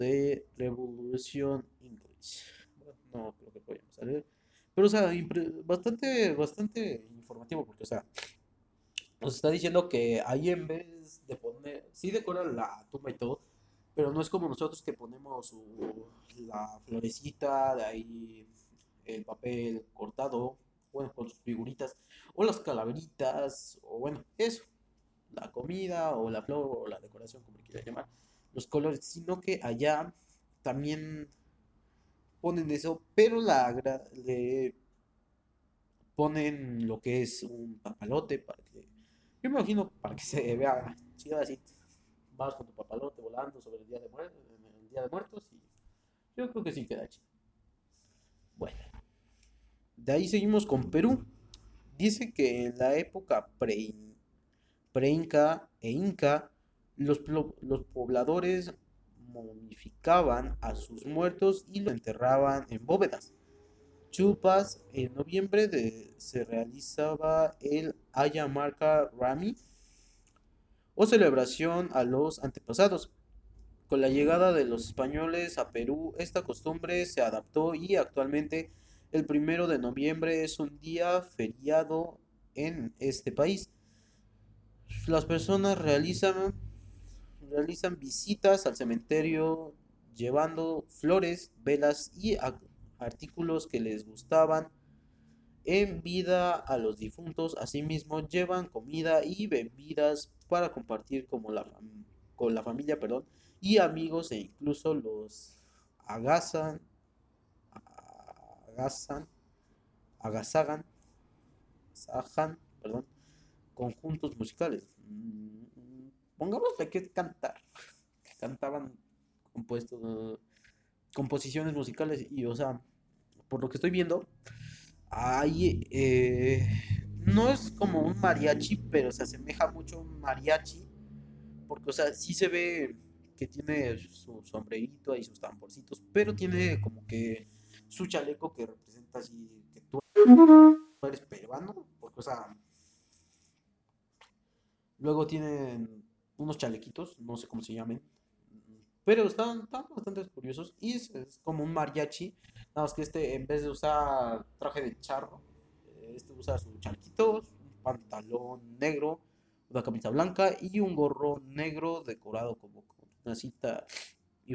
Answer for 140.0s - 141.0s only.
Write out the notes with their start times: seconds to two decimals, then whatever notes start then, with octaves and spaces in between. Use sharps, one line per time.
140.16 G#4
140.26 B3
140.36 E4
140.46 D#4